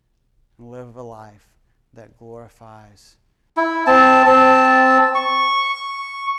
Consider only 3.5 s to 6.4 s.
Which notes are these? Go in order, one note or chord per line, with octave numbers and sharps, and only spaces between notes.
E4
C4 A5
C4 A5
C#6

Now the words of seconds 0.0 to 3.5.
and live a life that glorifies